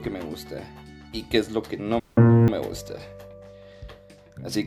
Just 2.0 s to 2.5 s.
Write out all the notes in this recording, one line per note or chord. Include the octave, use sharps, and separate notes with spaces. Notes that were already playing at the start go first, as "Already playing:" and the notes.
A#2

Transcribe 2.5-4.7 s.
me gusta. Así